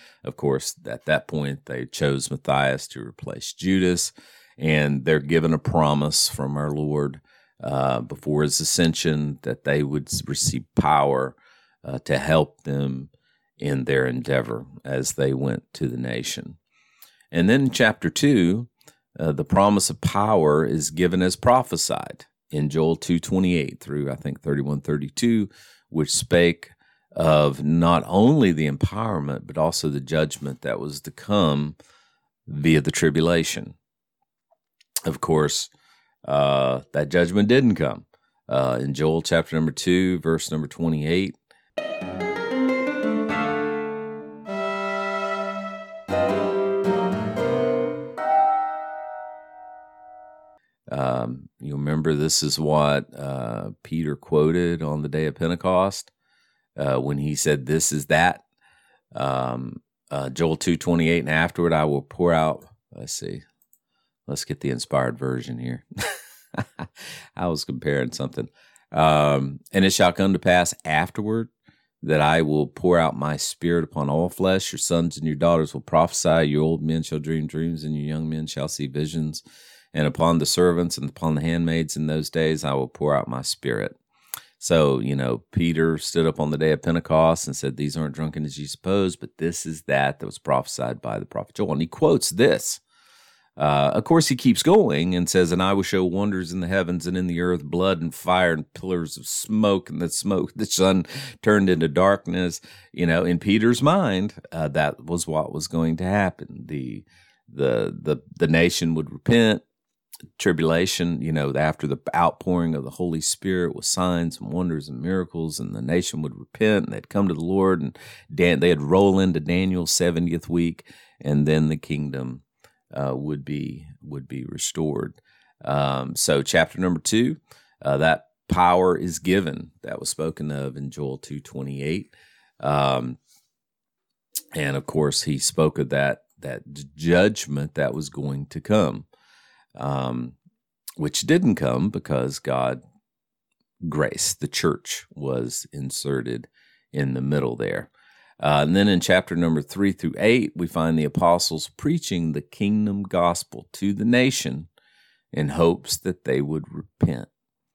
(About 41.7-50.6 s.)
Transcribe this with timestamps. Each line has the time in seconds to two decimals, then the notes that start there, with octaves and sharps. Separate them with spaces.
41.78 D#5
42.01 F#2
42.20 G#4
42.36 A#4
42.51 C4
42.69 C5
42.87 D4
43.03 A3
43.29 D3 A3 E5 F5
44.48 G3 E5
46.08 C4 D4 F4 B4 D#5
46.28 G3 E4 G4 G#4 C5
46.84 F#3 G3 A#3 D#4 F#4
47.12 A2
47.36 C3 B3 C4 D4 A#4 C5
48.18 D#4 E5 F#5 G5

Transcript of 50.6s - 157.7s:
um, you remember this is what uh, Peter quoted on the day of Pentecost uh, when he said, "This is that." Um, uh, Joel two twenty eight, and afterward I will pour out. Let's see, let's get the inspired version here. I was comparing something. Um, and it shall come to pass afterward that I will pour out my spirit upon all flesh. Your sons and your daughters will prophesy. Your old men shall dream dreams, and your young men shall see visions. And upon the servants and upon the handmaids in those days, I will pour out my spirit. So, you know, Peter stood up on the day of Pentecost and said, These aren't drunken as you suppose, but this is that that was prophesied by the prophet Joel. And he quotes this. Uh, of course, he keeps going and says, And I will show wonders in the heavens and in the earth, blood and fire and pillars of smoke, and the smoke, the sun turned into darkness. You know, in Peter's mind, uh, that was what was going to happen. The the the the nation would repent tribulation, you know, after the outpouring of the Holy Spirit with signs and wonders and miracles, and the nation would repent and they'd come to the Lord, and Dan- they'd roll into Daniel's 70th week, and then the kingdom uh, would be would be restored. Um, so, chapter number two, uh, that power is given that was spoken of in Joel two twenty eight, um, and of course, he spoke of that that judgment that was going to come um, which didn't come because God grace, the church was inserted in the middle there. Uh, and then in chapter number three through eight, we find the apostles preaching the kingdom gospel to the nation in hopes that they would repent.